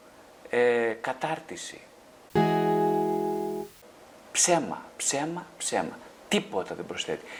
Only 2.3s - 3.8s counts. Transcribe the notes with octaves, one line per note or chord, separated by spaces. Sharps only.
E3 G#3 F#4 G#4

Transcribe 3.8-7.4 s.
Ψέμα, ψέμα, ψέμα. Τίποτα δεν προσθέτει.